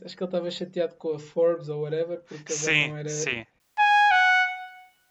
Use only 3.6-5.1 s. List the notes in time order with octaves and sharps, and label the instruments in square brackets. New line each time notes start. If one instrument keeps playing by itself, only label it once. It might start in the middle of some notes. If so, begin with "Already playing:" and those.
[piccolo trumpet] G#5
F#5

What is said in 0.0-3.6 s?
Acho que ele estava chateado com a Forbes ou whatever, porque ele Sim, não era sim.